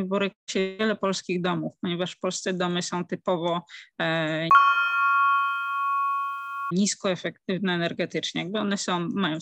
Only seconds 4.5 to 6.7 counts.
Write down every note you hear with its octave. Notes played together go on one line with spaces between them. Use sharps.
C#6 F6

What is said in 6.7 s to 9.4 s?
niskoefektywne energetycznie. Jakby one są, mają